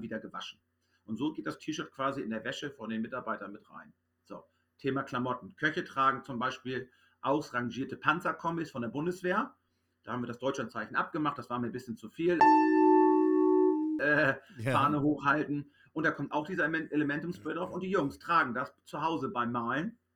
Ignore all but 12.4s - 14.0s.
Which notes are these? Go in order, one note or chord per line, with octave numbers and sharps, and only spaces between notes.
D#4 F#4 A5